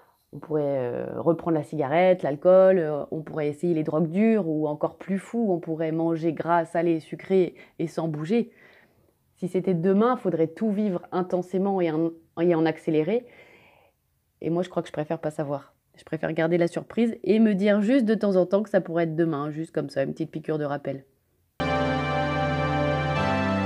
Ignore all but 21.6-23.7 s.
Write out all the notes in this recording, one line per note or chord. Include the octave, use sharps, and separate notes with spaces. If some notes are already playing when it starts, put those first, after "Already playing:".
Already playing: E2 D3 C4 D5 G5
G2 G3 C4 E5 A5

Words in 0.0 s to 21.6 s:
on pourrait euh, reprendre la cigarette, l'alcool, euh, on pourrait essayer les drogues dures ou encore plus fou, on pourrait manger gras, salé, sucré et sans bouger. Si c'était demain, il faudrait tout vivre intensément et en, en accélérer. Et moi, je crois que je préfère pas savoir. Je préfère garder la surprise et me dire juste de temps en temps que ça pourrait être demain, juste comme ça, une petite piqûre de rappel.